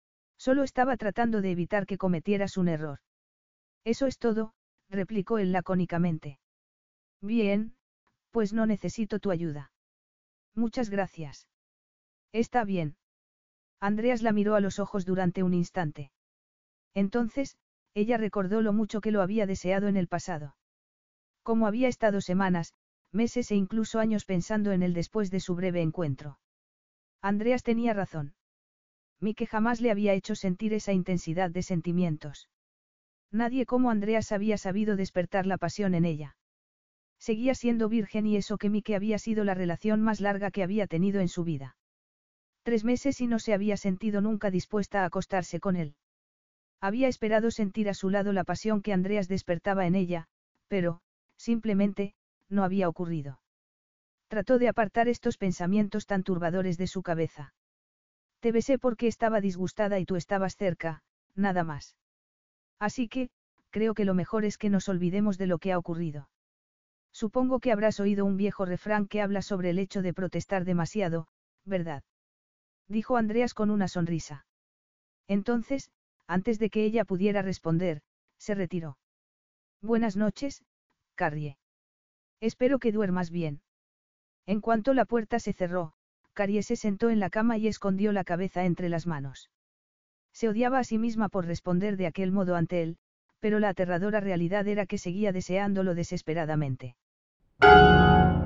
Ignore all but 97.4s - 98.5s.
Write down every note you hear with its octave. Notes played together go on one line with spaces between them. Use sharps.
F#1 D2 F3 G#4 F#5 F6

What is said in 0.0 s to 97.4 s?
Solo estaba tratando de evitar que cometieras un error. Eso es todo, replicó él lacónicamente. Bien, pues no necesito tu ayuda. Muchas gracias. Está bien. Andreas la miró a los ojos durante un instante. Entonces, ella recordó lo mucho que lo había deseado en el pasado. Como había estado semanas, meses e incluso años pensando en él después de su breve encuentro. Andreas tenía razón. Mike jamás le había hecho sentir esa intensidad de sentimientos. Nadie como Andreas había sabido despertar la pasión en ella. Seguía siendo virgen y eso que Mike había sido la relación más larga que había tenido en su vida. Tres meses y no se había sentido nunca dispuesta a acostarse con él. Había esperado sentir a su lado la pasión que Andreas despertaba en ella, pero, simplemente, no había ocurrido. Trató de apartar estos pensamientos tan turbadores de su cabeza. Te besé porque estaba disgustada y tú estabas cerca, nada más. Así que, creo que lo mejor es que nos olvidemos de lo que ha ocurrido. Supongo que habrás oído un viejo refrán que habla sobre el hecho de protestar demasiado, ¿verdad? Dijo Andreas con una sonrisa. Entonces, antes de que ella pudiera responder, se retiró. Buenas noches, Carrie. Espero que duermas bien. En cuanto la puerta se cerró, Carrie se sentó en la cama y escondió la cabeza entre las manos. Se odiaba a sí misma por responder de aquel modo ante él, pero la aterradora realidad era que seguía deseándolo desesperadamente.